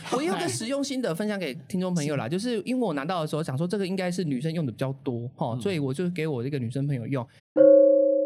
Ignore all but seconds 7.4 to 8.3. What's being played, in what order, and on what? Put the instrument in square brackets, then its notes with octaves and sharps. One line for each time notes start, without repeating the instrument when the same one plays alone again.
[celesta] D#4 C5 C#5